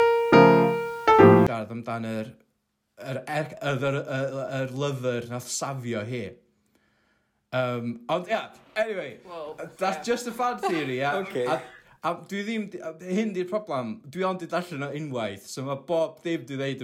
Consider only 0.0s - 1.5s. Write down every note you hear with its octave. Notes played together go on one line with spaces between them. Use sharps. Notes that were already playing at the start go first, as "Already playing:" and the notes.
Already playing: A#4
C#3 F3 A3 A#4
A4
A2 F3 A#3 G4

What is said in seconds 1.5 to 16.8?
siarad amdan yr, yr, er-, yr, yr, yr, yr lyfr nath safio hi. Um, ond, ia, yeah, anyway, well, that's yeah. just a fan theory, ia. Yeah. okay. A, A dwi ddim, a hyn di'r problem, dwi ond i darllen o unwaith, so mae bob dim dwi ddeud